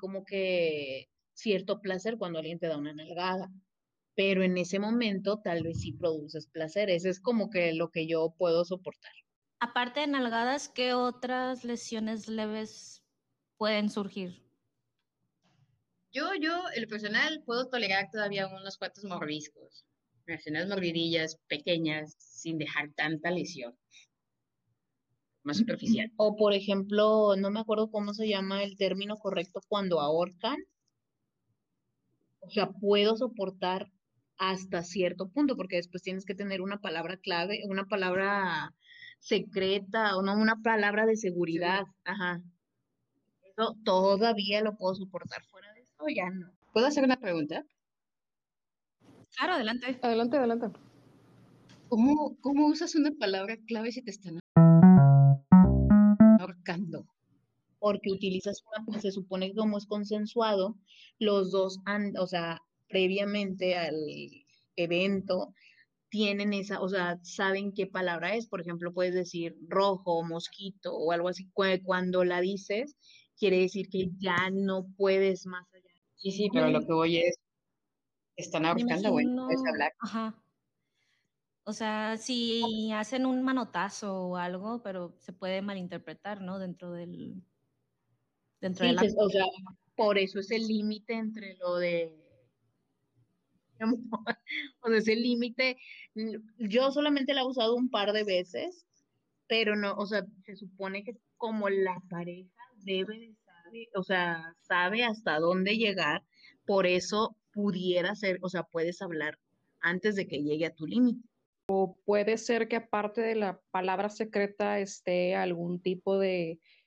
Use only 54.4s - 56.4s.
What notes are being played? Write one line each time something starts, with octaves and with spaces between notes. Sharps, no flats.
E3
F#3
C#3
F#3
C2
G#3
A3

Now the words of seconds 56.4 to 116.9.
ahorcando? porque utilizas una, pues, se supone que como es consensuado, los dos han, o sea, previamente al evento, tienen esa, o sea, saben qué palabra es. Por ejemplo, puedes decir rojo, mosquito o algo así. Cu- Cuando la dices, quiere decir que ya no puedes más allá. Sí, sí, pero lo que voy es, están ahorcando, güey, puedes hablar. Ajá. O sea, si hacen un manotazo o algo, pero se puede malinterpretar, ¿no? Dentro del, dentro Sí, de la... se- o sea, por eso es el límite entre lo de O sea, ese límite, yo solamente la he usado un par de veces, pero no, o sea, se supone que como la pareja debe de saber, o sea, sabe hasta dónde llegar, por eso pudiera ser, o sea, puedes hablar antes de que llegue a tu límite. O puede ser que aparte de la palabra secreta esté algún tipo de,